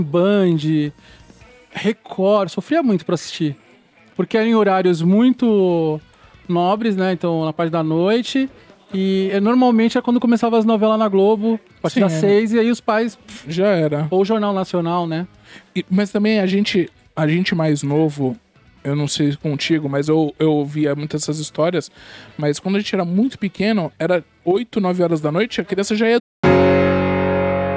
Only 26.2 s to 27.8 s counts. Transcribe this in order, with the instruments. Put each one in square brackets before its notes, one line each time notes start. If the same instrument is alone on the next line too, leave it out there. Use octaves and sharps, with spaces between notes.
[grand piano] F#1 F#2 C#3 F#3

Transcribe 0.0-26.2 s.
em Band, Record, sofria muito pra assistir. Porque eram em horários muito nobres, né? Então, na parte da noite. E eh, normalmente é quando começava as novelas na Globo, a partir Sim, das é. seis, e aí os pais, Já era. ou Jornal Nacional, né? E- mas também a gente, a gente mais novo, eu não sei contigo, mas eu, eu ouvia muitas essas histórias. Mas quando a gente era muito pequeno, era 8, 9 horas da noite, a criança já ia